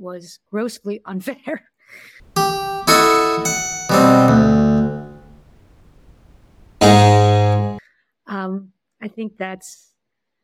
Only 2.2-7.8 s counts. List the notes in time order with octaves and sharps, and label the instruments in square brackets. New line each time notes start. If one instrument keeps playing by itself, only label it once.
[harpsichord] G4
E4 F#4 A4 D#5 C#6 D#6
F#5
B2 G3 C4
D2
G#2 G#3 D#4